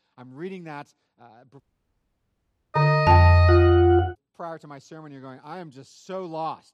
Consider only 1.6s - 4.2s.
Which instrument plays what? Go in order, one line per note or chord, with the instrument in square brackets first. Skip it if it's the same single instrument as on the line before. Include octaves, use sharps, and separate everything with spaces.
[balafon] D3 [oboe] D#5
[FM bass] F2 [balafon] G5 A5
[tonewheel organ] F4 F#5